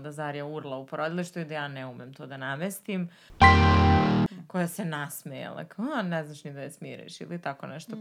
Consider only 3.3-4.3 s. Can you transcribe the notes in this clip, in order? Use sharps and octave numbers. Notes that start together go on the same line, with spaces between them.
F2 D#3 G3 A#3 G5 C6 B6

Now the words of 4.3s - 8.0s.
koja se nasmejala, kao, a ne znaš ni da je smireš ili tako nešto mm.